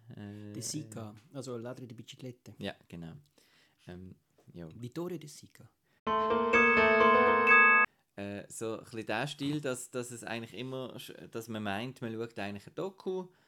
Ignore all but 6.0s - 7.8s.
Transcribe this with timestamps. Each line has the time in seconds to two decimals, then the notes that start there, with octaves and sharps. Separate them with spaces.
6.07 A3 C6
6.30 A#3
6.53 A#3 D#6 G#6 C#7 E7
6.77 A3
7.00 A#3 C6
7.14 B3
7.27 A#3
7.47 D#6 G#6 C#7 E7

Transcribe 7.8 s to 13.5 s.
äh, so ein bisschen der Stil, dass, dass es eigentlich immer, dass man meint, man schaut eigentlich ein Doku,